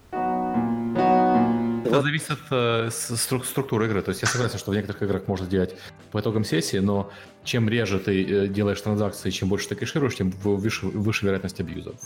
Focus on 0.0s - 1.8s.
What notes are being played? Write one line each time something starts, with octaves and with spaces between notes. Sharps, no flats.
F#3 B3 D#4 F#4
A#2
F#3 B3 D#4 F#4
A#2